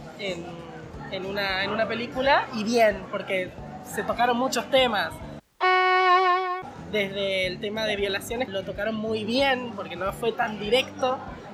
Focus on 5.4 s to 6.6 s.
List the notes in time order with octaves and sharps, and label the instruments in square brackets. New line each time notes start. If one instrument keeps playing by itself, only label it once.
[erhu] F#4